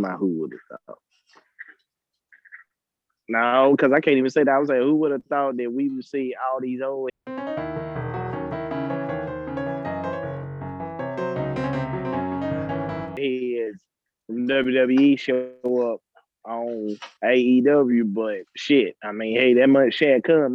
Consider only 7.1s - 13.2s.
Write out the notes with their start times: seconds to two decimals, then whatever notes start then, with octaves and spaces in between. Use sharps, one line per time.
7.27 C4
7.38 C#4
7.47 D#4
7.57 D#2 E4
7.76 D#3
7.95 E1
8.14 F#3 F#4
8.33 D#2 C#4
8.51 D#3 E4
8.71 C#3 E4
8.90 E3 C#5
9.09 D#2 C#5
9.27 D#2 C5
9.47 C#3
9.57 C#5
9.66 E3
9.85 F#2 D#5
10.04 E3 C5
10.13 C#5
10.23 F#1
10.42 F#1
10.61 F#2
10.80 E3
10.99 C3 C#5
11.17 F#3 C5
11.36 C#2 D#4
11.56 C#2 C4
11.64 C#4
11.73 C3 C4
11.93 F#3
12.05 C4
12.13 F#2 C#4
12.32 C#3
12.42 D#4
12.51 G#1
12.69 E3 C#4
12.89 F#2 E4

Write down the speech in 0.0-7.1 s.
my who would have thought. No, because I can't even say that. I was like, who would have thought that we would see all these old